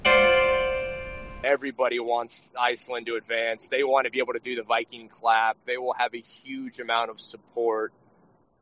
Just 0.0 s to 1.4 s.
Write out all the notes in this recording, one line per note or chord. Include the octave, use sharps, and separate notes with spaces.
F4 C5 D5 F#5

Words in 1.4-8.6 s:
Everybody wants Iceland to advance. They want to be able to do the Viking clap. They will have a huge amount of support.